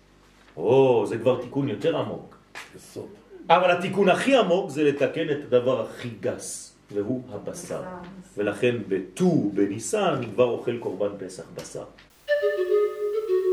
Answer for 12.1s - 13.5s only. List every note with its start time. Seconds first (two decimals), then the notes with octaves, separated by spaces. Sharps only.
12.28 D5
12.42 G#4
12.57 F#4
12.71 G#4
13.13 A4
13.28 F#4